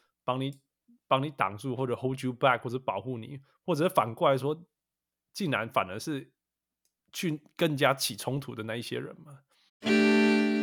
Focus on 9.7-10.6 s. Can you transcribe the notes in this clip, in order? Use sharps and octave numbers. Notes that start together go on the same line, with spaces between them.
A3 D4 G4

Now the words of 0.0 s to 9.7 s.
帮你 帮你挡住，或者 hold you back，或者保护你，或者反过来说，竟然反而是去更加起冲突的那一些人吗？